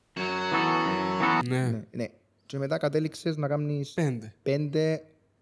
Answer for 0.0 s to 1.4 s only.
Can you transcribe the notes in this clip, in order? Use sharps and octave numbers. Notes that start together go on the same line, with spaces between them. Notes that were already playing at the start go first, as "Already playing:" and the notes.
F#2 F#3
E3 B3 F#4 A4
F#2
E3 B3 F#4 A4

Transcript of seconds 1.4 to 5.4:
Ναι. ναι. Και μετά κατέληξες να κάνεις Πέντε. πέντε